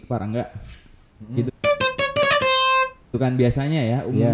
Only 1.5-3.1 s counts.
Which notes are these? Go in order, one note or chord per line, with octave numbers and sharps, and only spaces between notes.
D5
C5
C#5
D5
C#5
D5
C5